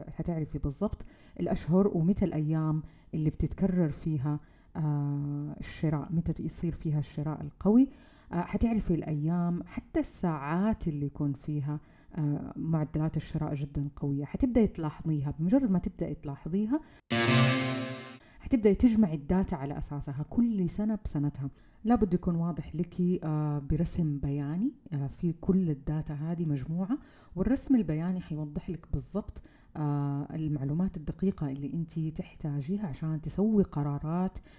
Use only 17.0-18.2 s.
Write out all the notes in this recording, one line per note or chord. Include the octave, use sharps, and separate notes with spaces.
A#2
C3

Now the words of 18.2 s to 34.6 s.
حتبدأي تجمعي ال data على أساسها كل سنة بسنتها. لابد يكون واضح لك آه، برسم بياني آه، في كل ال data هذه مجموعة والرسم البياني حيوضح لك بالضبط آه، المعلومات الدقيقة اللي انت تحتاجيها عشان تسوي قرارات